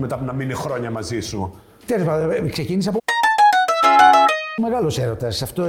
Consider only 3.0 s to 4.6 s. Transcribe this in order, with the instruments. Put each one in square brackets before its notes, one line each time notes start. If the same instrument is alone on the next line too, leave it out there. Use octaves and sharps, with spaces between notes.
[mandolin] A#5
A5
G#5
F#5
E5
C#4 F4 G#4 E5
F#5
E5
D#5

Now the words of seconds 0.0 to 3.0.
μετά από να μείνει χρόνια μαζί σου. Τέλος πάντων, ε, ξεκίνησε από